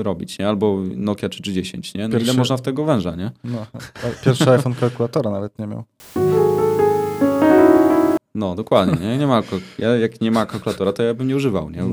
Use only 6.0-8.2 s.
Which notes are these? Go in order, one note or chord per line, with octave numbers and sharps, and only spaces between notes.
G#2 D#3 F#3 F#4
A4
G#4
A4
G#4
C#4
D#4
F#4
E4
F#4
E4